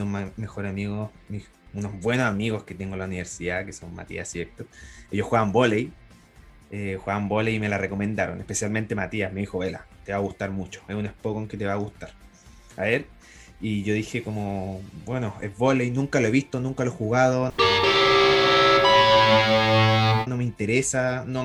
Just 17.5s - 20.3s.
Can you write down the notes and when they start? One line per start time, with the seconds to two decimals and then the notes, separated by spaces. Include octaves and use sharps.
17.59 G4 A#4 A5
17.84 E4 G4 C#5
18.85 A2 B5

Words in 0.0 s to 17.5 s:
dos mejores amigos, unos buenos amigos que tengo en la universidad, que son Matías y Héctor, ellos juegan volei, eh, juegan volei y me la recomendaron, especialmente Matías, me dijo, vela, te va a gustar mucho, es un Spokon que te va a gustar. A ver, y yo dije como, bueno, es volei, nunca lo he visto, nunca lo he jugado,